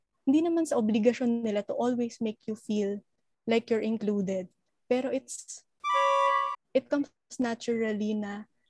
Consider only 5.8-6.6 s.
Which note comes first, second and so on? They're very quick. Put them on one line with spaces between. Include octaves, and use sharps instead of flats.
D6 B5 C#5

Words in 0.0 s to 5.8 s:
hindi naman sa obligasyon nila to always make you feel like you're included. Pero it's,